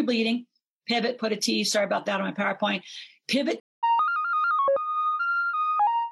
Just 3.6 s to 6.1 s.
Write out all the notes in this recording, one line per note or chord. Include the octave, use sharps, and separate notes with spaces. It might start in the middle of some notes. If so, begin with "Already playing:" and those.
A#5
D#6
F6
D#6
F6
D#6
F6
D#6
C#6
C#5
D#6
F6
D#6
G#5
A#5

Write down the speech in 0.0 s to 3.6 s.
bleeding, pivot, put a T. Sorry about that on my PowerPoint. Pivot